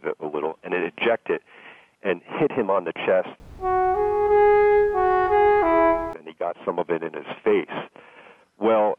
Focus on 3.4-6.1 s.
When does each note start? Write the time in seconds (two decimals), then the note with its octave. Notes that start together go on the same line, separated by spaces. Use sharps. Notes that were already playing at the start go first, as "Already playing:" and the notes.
3.62 F#4
3.95 G#4
4.28 G#4
4.95 F#4
5.29 G#4
5.63 E4